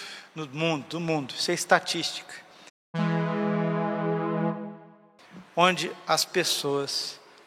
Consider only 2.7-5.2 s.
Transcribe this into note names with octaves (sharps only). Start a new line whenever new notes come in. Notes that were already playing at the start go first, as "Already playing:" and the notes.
E3 G#3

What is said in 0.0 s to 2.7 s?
no mundo, do mundo, isso é estatística,